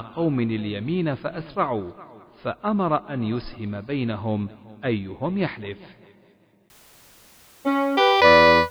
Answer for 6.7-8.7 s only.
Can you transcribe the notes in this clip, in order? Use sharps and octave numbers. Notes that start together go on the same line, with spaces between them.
C#4
G4 B4
E2 B4 D5